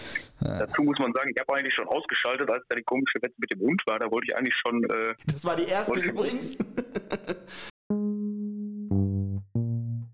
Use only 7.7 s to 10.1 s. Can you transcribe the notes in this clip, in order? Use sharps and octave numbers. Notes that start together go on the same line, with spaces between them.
G#3
G2
A#2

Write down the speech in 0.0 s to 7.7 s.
Dazu muss man sagen, ich habe eigentlich schon ausgeschaltet, als da die komische Wette mit dem Hund war. Da wollte ich eigentlich schon äh, Das war die erste übrigens.